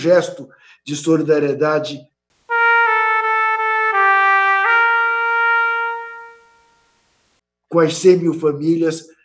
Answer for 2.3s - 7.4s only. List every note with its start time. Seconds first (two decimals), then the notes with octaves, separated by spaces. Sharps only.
2.51 A#4
2.87 A4
3.22 A4
3.58 A4
3.93 G4
4.65 A#4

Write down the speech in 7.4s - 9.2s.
com as 100 mil famílias,